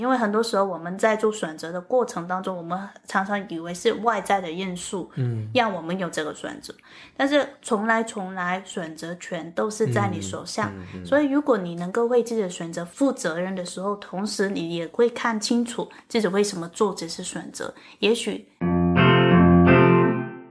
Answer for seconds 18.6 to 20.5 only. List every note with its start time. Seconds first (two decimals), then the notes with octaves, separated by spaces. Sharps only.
18.61 F2
18.96 C3 F3 A3 C4
19.31 F2
19.67 C3 F3 A3 C4